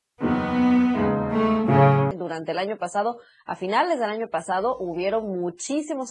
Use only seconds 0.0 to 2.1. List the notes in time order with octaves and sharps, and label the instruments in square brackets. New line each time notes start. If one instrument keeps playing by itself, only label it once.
[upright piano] F#1 E2 D#3 F#3 [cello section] B3
[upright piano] E1 D#2 C#3 G#3 D#4
[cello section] A3
[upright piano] A2 F#3 A3 [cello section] C#3